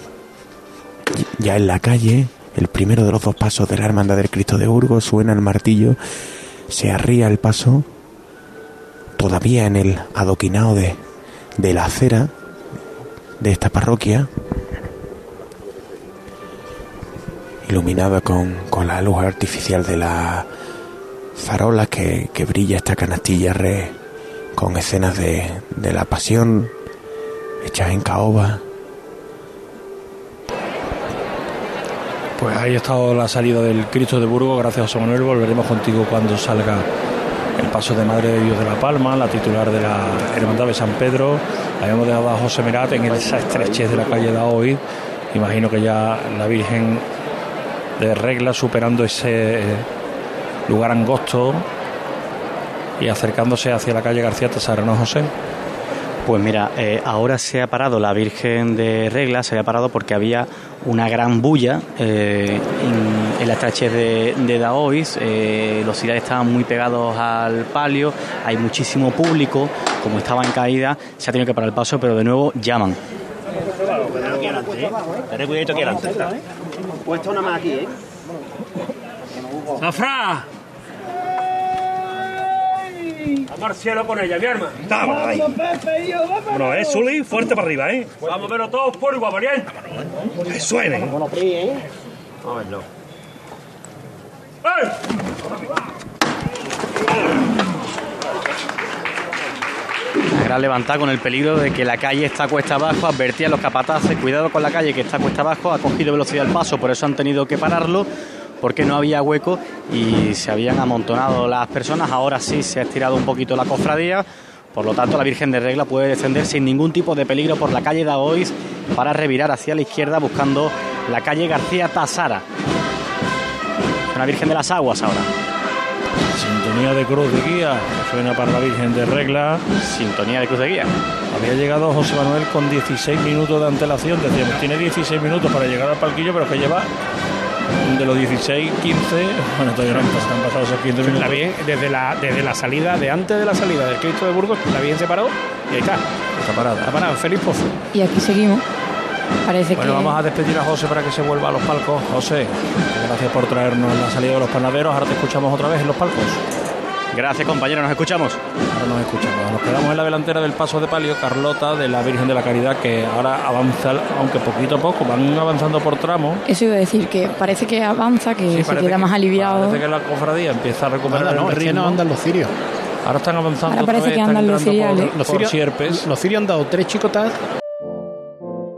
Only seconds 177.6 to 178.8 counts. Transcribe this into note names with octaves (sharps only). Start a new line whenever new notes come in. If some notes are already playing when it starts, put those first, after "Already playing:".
Already playing: D5
F2 D3 A3 C4
A2 F3 B3 C5